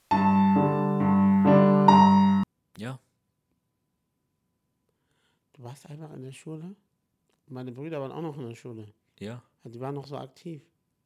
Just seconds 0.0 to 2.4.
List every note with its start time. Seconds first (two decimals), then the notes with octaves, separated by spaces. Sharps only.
0.11 G2 A5
0.55 D3 G3 D4
1.00 G2
1.45 D3 G3 D4
1.88 G2 A#5